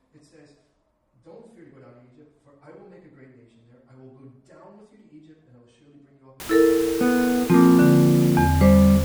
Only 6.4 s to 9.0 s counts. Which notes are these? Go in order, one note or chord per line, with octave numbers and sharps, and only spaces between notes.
E4 A4 A#4
B3
F3 A#3 C4
D3
E2
G3 C5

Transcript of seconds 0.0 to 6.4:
It says, Don't fear to go down to Egypt, for I will make a great nation there. I will go down with you to Egypt, and I will surely bring you up